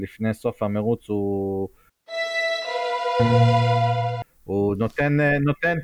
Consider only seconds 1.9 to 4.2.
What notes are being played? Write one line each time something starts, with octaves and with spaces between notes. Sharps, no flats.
E5 B6
B4 F5
A#2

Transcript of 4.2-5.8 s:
הוא נותן, נותן,